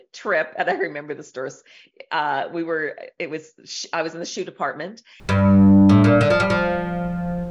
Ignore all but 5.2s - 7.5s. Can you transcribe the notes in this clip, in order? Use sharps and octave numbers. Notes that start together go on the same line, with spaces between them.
G2
A2
A#2
D3
F3
G3
F3